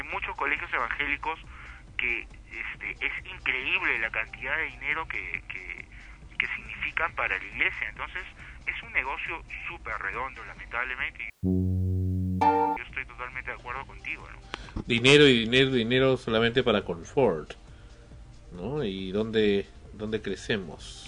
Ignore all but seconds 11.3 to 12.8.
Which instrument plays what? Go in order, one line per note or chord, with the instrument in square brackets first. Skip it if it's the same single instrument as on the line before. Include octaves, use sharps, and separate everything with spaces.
[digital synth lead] F#2
[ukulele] D4 G5 A5 [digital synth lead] A#4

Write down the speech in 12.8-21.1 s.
yo estoy totalmente de acuerdo contigo. ¿no? Dinero y dinero, dinero solamente para confort. ¿no? Y dónde, dónde crecemos,